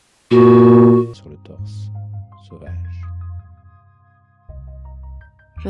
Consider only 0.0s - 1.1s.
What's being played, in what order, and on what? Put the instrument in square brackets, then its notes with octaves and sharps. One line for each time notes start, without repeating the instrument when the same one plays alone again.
[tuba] A#2 [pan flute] F#4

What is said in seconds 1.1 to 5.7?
sur le torse, sauvage. Je